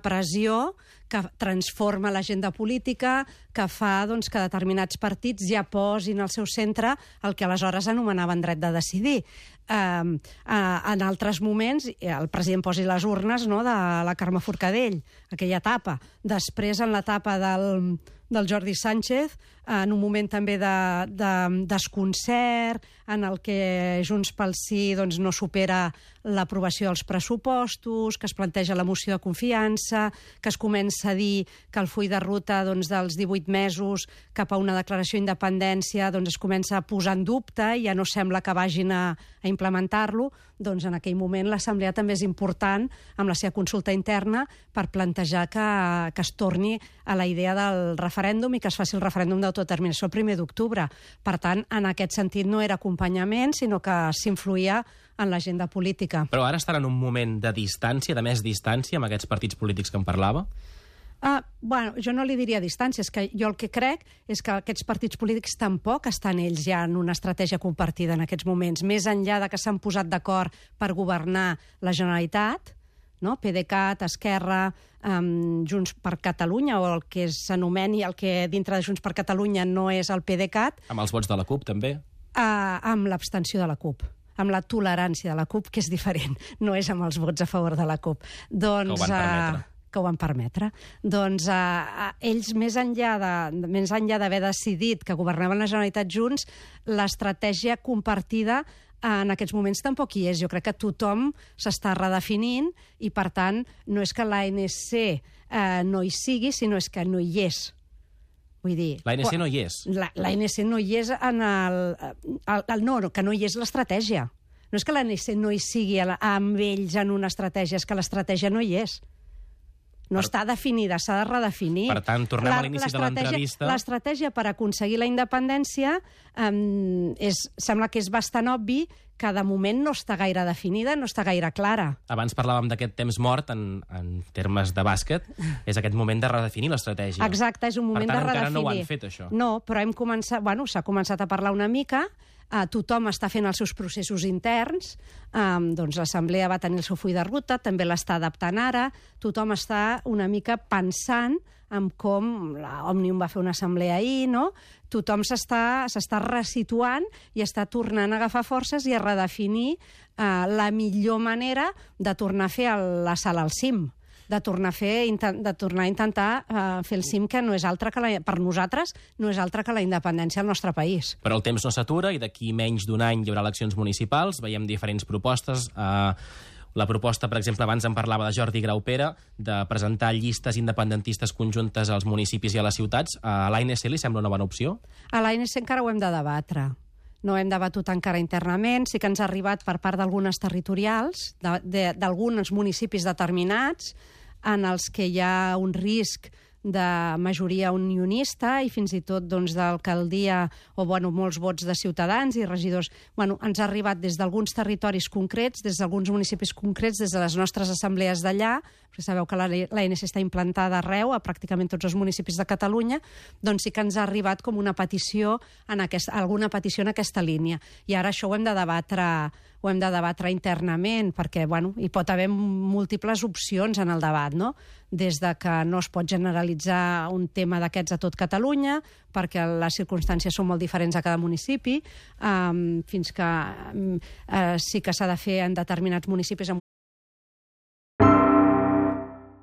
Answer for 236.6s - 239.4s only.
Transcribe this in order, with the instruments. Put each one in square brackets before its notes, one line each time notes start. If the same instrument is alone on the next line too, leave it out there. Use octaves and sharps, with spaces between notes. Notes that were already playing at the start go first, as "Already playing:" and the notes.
[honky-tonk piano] C2 G2 C6 E6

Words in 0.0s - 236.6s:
pressió que transforma l'agenda política, que fa doncs, que determinats partits ja posin al seu centre el que aleshores anomenaven dret de decidir. Um, uh, en altres moments el president posi les urnes no, de la Carme Forcadell, aquella etapa. Després, en l'etapa del, del Jordi Sánchez, en un moment també de, de desconcert, en el que Junts pel Sí doncs, no supera l'aprovació dels pressupostos, que es planteja la moció de confiança, que es comença a dir que el full de ruta doncs, dels 18 mesos cap a una declaració d'independència doncs, es comença a posar en dubte i ja no sembla que vagin a, a implementar-lo, doncs en aquell moment l'Assemblea també és important amb la seva consulta interna per plantejar que, que es torni a la idea del referèndum i que es faci el referèndum d'autodeterminació el primer d'octubre. Per tant, en aquest sentit no era acompanyament, sinó que s'influïa en l'agenda política. Però ara estan en un moment de distància, de més distància, amb aquests partits polítics que en parlava? Ah, bueno, jo no li diria distància, és que jo el que crec és que aquests partits polítics tampoc estan ells ja en una estratègia compartida en aquests moments, més enllà de que s'han posat d'acord per governar la Generalitat, no? PDeCAT, Esquerra, um, Junts per Catalunya, o el que s'anomeni el que dintre de Junts per Catalunya no és el PDeCAT, Amb els vots de la CUP, també? uh, amb l'abstenció de la CUP amb la tolerància de la CUP, que és diferent, no és amb els vots a favor de la CUP. Doncs, Que eh, que ho van permetre. Doncs eh, ells, més enllà de, més enllà d'haver decidit que governaven la Generalitat junts, l'estratègia compartida en aquests moments tampoc hi és. Jo crec que tothom s'està redefinint i, per tant, no és que l'ANC eh, no hi sigui, sinó és que no hi és. Vull dir... L'ANC no hi és. La, l'ANC no hi és en el, el, el... No, no, que no hi és l'estratègia. No és que l'ANC no hi sigui la- amb ells en una estratègia, és que l'estratègia no hi és. No Per- està definida, s'ha de redefinir. Per tant, tornem a l'inici de l'entrevista. L'estratègia per aconseguir la independència um, és, sembla que és bastant obvi que de moment no està gaire definida, no està gaire clara. Abans parlàvem d'aquest temps mort en, en termes de bàsquet. És aquest moment de redefinir l'estratègia. Exacte, és un moment per tant, de redefinir. no ho han fet, això. No, però hem començat, bueno, s'ha començat a parlar una mica, eh, tothom està fent els seus processos interns, eh, doncs l'Assemblea va tenir el seu full de ruta, també l'està adaptant ara, tothom està una mica pensant en com la Òmnium va fer una assemblea ahir, no? Tothom s'està resituant i està tornant a agafar forces i a redefinir eh, la millor manera de tornar a fer el, la sala al cim de tornar a fer, de tornar a intentar uh, fer el cim que no és altre que la, per nosaltres no és altre que la independència del nostre país. Però el temps no s'atura i d'aquí menys d'un any hi haurà eleccions municipals. Veiem diferents propostes. Eh, la proposta, per exemple, abans en parlava de Jordi Graupera, de presentar llistes independentistes conjuntes als municipis i a les ciutats. A l'ANC li sembla una bona opció? A l'ANC encara ho hem de debatre. No hem debatut encara internament, sí que ens ha arribat per part d'algunes territorials, d'alguns municipis determinats, en els que hi ha un risc de majoria unionista i fins i tot doncs, d'alcaldia o bueno, molts vots de ciutadans i regidors. Bueno, ens ha arribat des d'alguns territoris concrets, des d'alguns municipis concrets, des de les nostres assemblees d'allà, perquè sabeu que la- l'ANC està implantada arreu, a pràcticament tots els municipis de Catalunya, doncs sí que ens ha arribat com una petició, en aquest, alguna petició en aquesta línia. I ara això ho hem de debatre, ho hem de debatre internament, perquè bueno, hi pot haver múltiples opcions en el debat, no? des de que no es pot generalitzar un tema d'aquests a tot Catalunya, perquè les circumstàncies són molt diferents a cada municipi, um, fins que um, uh, sí que s'ha de fer en determinats municipis amb